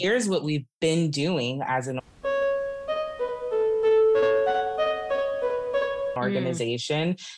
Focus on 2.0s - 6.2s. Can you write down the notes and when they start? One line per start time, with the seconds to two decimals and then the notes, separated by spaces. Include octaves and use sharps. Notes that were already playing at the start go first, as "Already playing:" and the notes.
2.25 C#5
2.88 D#5
3.19 B4
3.51 A4
3.83 A4
4.15 C#5
4.46 F#5
4.78 D#5
5.10 C#5
5.42 B4
5.74 C#5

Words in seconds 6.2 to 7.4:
organization. Mm.